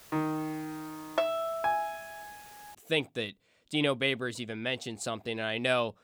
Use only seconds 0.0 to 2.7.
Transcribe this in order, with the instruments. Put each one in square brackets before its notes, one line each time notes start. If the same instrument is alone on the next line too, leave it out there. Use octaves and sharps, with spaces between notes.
[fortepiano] D#3
[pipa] E5
[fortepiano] G#5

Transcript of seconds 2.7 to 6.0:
think that Dino Babers even mentioned something. And I know